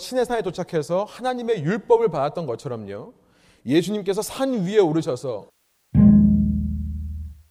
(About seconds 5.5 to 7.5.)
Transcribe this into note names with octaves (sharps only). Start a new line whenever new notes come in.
D#1 A#1 D#3 G#3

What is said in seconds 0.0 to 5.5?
시내산에 도착해서 하나님의 율법을 받았던 것처럼요. 예수님께서 산 위에 오르셔서